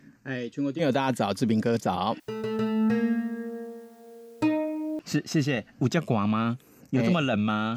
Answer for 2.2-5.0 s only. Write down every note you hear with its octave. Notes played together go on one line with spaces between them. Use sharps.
A3
A3
A3
A#3
D#4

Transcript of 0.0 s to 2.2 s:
哎，全国听友大家早，志平哥早。